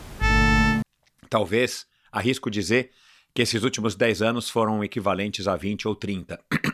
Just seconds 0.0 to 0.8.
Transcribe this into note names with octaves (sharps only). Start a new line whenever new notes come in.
G1 A#2 D3 A3 A4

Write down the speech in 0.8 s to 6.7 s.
talvez, arrisco dizer, que esses últimos 10 anos foram equivalentes a 20 ou 30